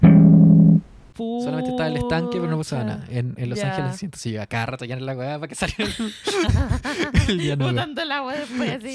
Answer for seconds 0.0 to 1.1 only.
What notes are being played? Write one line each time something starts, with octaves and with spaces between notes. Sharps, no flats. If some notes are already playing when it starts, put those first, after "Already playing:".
E3 G3 G#3 C#4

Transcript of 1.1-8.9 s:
Solamente estaba el estanque, pero no pasaba nada. En, en Los Ya. Ángeles sí, entonces iba cada rato a llenar la weá para que saliera el, Dianoga. Botando el agua después así.